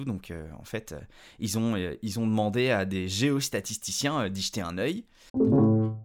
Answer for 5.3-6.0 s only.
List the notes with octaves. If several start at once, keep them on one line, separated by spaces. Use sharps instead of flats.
C4
A3
A#2
C#3
A2